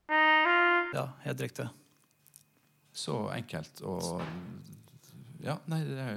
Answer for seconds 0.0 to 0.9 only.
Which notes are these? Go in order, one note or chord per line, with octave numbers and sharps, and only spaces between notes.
D#4
F4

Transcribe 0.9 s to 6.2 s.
Ja, helt riktig. Så enkelt og ja, nei, Det er